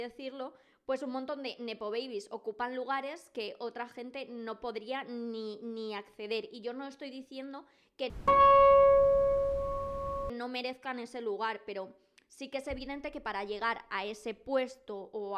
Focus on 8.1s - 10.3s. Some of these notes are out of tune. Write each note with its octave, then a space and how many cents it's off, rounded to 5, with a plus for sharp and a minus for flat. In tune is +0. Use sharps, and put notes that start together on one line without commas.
C#5 -5